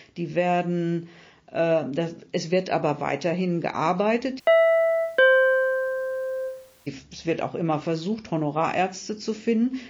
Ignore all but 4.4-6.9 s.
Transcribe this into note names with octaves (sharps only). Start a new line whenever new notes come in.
E5
C5